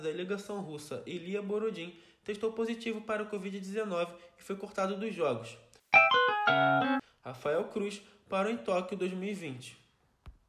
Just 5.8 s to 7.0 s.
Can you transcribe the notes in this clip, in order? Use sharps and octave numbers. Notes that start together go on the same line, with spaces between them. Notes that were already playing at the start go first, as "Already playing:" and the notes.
E5 G5
B4 C6
G#4
C#3 A#4 E5 F#5 F6
C4 C#4